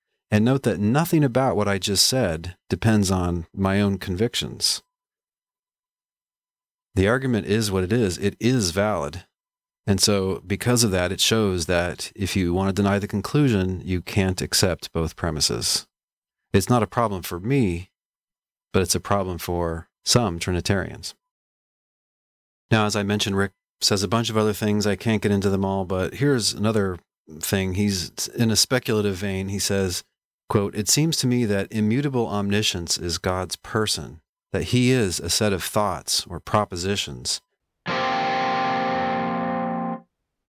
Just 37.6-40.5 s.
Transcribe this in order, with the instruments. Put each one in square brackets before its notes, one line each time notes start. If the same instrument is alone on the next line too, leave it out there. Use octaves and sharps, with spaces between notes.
[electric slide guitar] F3 A#3 C4 G4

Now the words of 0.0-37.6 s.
And note that nothing about what I just said depends on my own convictions. The argument is what it is, it is valid. And so, because of that, it shows that if you want to deny the conclusion, you can't accept both premises. It's not a problem for me, but it's a problem for some Trinitarians. Now, as I mentioned, Rick says a bunch of other things. I can't get into them all, but here's another thing. He's in a speculative vein. He says, quote, It seems to me that immutable omniscience is God's person, that he is a set of thoughts or propositions,